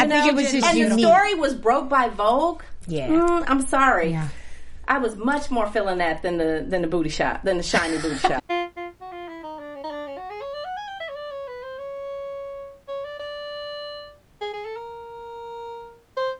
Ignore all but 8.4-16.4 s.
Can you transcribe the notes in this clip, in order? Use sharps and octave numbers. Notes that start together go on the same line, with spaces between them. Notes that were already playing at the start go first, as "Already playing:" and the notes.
F4
F4
F#4
F4
E4
D#4
D4
C#4
D#4
D4
C#4
F#4
G#4
C#5
D5
F#5
G#5
G5
E5
C#5
D5
C#5
B4
C5
C#5
C#5
D5
D5
G#4
G#4
A4
A#4
C5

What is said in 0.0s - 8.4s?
I You think it was just and unique. the story was broke by Vogue. Yeah. Mm, I'm sorry. Yeah. I was much more feeling that than the than the booty shot, than the shiny booty shot.